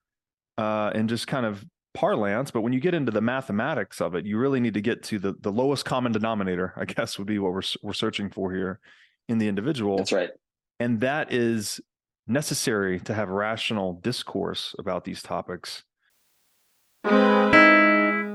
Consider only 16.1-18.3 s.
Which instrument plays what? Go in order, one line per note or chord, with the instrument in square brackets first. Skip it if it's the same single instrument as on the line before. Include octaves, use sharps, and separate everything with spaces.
[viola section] G#3 C4 B4
[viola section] G#3 [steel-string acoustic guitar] D#4 [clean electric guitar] E4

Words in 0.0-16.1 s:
uh, and just kind of parlance, but when you get into the mathematics of it, you really need to get to the the lowest common denominator. I guess would be what we're we're searching for here in the individual. That's right, and that is necessary to have rational discourse about these topics